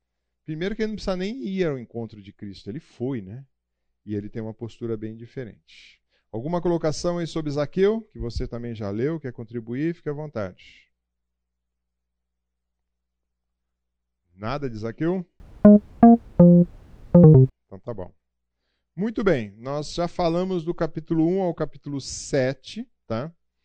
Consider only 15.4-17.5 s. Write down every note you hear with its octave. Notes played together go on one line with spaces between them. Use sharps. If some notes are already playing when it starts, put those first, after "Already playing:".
G#3
A#3
F3
F3
D#3
C3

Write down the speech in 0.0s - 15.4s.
Primeiro que ele não precisa nem ir ao encontro de Cristo, ele foi, né? E ele tem uma postura bem diferente. Alguma colocação aí sobre Zaqueu, que você também já leu, quer contribuir, fique à vontade. Nada de Zaqueu?